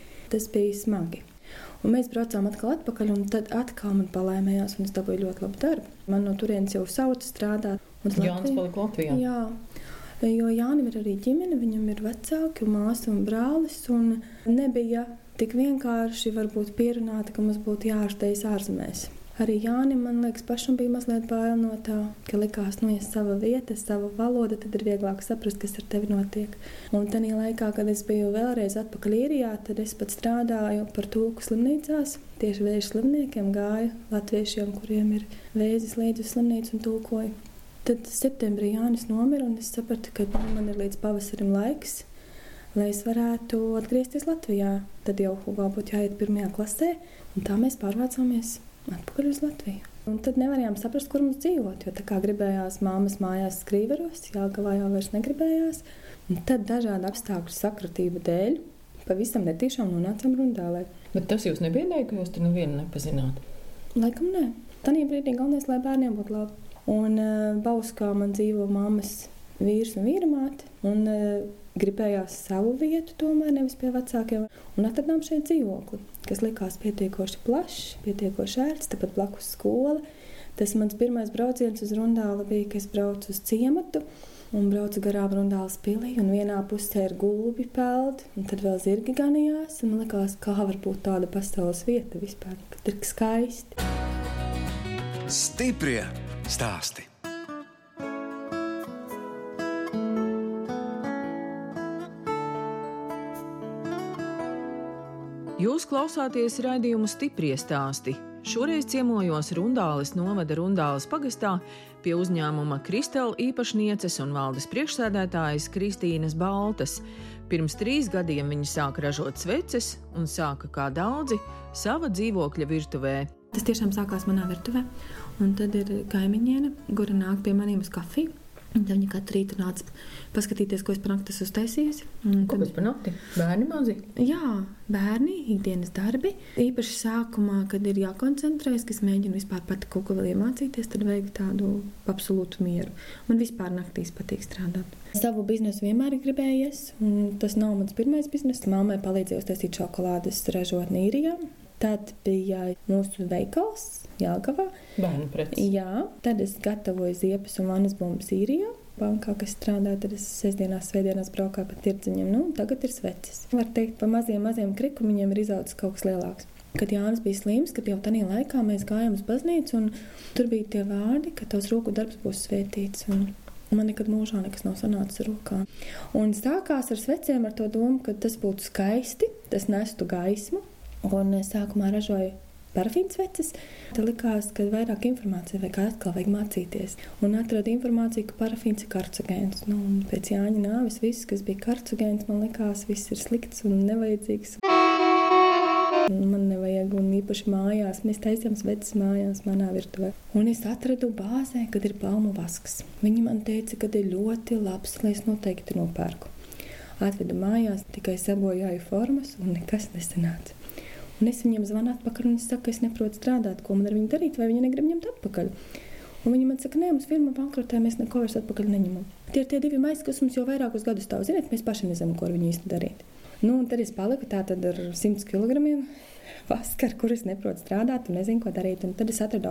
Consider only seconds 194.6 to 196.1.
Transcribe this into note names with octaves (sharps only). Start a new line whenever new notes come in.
G4
E4 F#4
E4 F#4
E4 F#4
F4
E4 F#4
D#4 F4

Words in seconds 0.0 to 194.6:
Tas bija smagi. Un mēs braucām atkal atpakaļ, un tad atkal man palēmējās, un es dabūju ļoti labu darbu. Man no turienes jau sauca strādāt. Jānis palika Latvijā. Jā, Jo Jānis ir arī ģimene, viņam ir vecāki, māsa un brālis. Un nebija tik vienkārši pierunāta, ka mums būtu jāārstējas ārzemēs. Arī Jānis, man liekas, pašam bija mazliet bail no tā, ka likās, nu, ja sava vieta, sava valoda, tad ir vieglāk saprast, kas ar tevi notiek. Un tajā laikā, kad es biju vēlreiz atpakaļ īrijā, tad es pat strādāju par tūku slimnīcās. Tieši vēža slimniekiem gāju latviešiem, kuriem ir vēzis līdzi uz slimnīcu un tūkoju. Tad septembrī Jānis nomira, un es sapratu, ka nu, man ir līdz pavasarim laiks, lai es varētu atgriezties Latvijā. Tad jau Hugo būtu jāiet pirmajā klasē, un tā mēs pārvācāmies atpakaļ uz Latviju. Un tad nevarējām saprast, kur mums dzīvot, jo tā kā gribējās māmas mājās skrīveros, Jāgavā jau vairs negribējās. Un tad dažādu apstākļu sakratību dēļ pavisam netīšām nonācām Rundālē. Bet tas jūs nebiedēja, ka jūs tur nevienu nepazināt? Laikam nē. Tanī brīdī galvenais, lai bērniem būtu labi. Un uh, Bauskā man dzīvo mammas vīrs un vīra māte. Un, uh, gribējās savu vietu, tomēr nevis pie vecākiem. Un atradām šeit dzīvokli, kas likās pietiekoši plašs, pietiekoši ērts, tepat blakus skola. Tas mans pirmais brauciens uz Rundāli bija, kad es braucu uz ciematu. Un braucu garām Rundāles pilī, vienā pusē ir gulbi peld, un tad vēl zirgi ganījās. Man liekas, kā var būt tāda pasaules vieta vispār, kad ir skaisti. Stiprie stāsti. Jūs klausāties raidījumu stipri stāstī. Šoreiz ciemojos Rundāles novada Rundāles pagastā pie uzņēmuma Kristela īpašnieces un valdes priekšsēdētājas Kristīnas Baltas. Pirms trīs gadiem viņa sāka ražot sveces un sāka, kā daudzi, sava dzīvokļa virtuvē. Tas tiešām sākās manā virtuvē. Un tad ir kaimiņiene, kura nāk pie maniem uz kafiju. Tad viņa katru rītu nāca paskatīties, ko es nakti esmu uztaisījusi. Ko tas par nakti? Bērni mazi? Jā, bērni, ikdienas darbi. Īpaši sākumā, kad ir jākoncentrējas, ka es mēģinu vispār pati kaut ko vēl iemācīties, tad vajag tādu absolūtu mieru. Man vispār naktīs patīk strādāt. Savu biznesu vienmēr ir gribējies, un tas nav mans pirmais bizness. Māmai palīdzēja uztaisīt šokolādes ražotni īrijā. Tad bija mūsu veikals Jāgavā. Bērnu preces. Jā, tad es gatavoju ziepes un vanas bumbas īrijā. Bankā, kas strādā, tad es sestdienās, svētdienās braukāju pa tirdziņiem. Nu, tagad ir sveces. Var teikt, pa maziem, maziem krikumiņiem ir izaudzis kaut kas lielāks. Kad Jānis bija slims, kad jau tajā laikā mēs gājām uz baznīcu, un tur bija tie vārdi, ka tavs roku darbs būs svētīts. Un Man nekad mūžā nekas nav sanācis rokā. Un sākās ar sveciem ar to domu, ka tas būtu skaisti, tas nestu gaismu, Un sākumā ražoju parafīnas veces. Tad likās, ka vairāk informācijas vajag atkal vajag mācīties. Un atradu informāciju, ka parafīns ir karcogēns. Nu, pēc Jāņa nāves viss, kas bija karcogēns, man likās, viss ir slikts un nevajadzīgs.